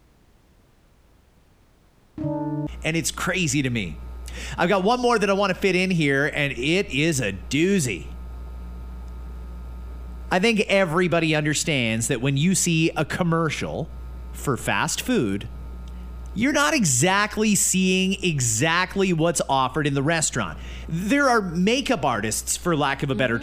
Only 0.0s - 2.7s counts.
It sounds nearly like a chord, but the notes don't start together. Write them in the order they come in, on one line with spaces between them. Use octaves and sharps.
D#4 D4 D3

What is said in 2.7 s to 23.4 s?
And it's crazy to me. I've got one more that I want to fit in here, and it is a doozy. I think everybody understands that when you see a commercial for fast food, you're not exactly seeing exactly what's offered in the restaurant. There are makeup artists, for lack of a better mm-hmm.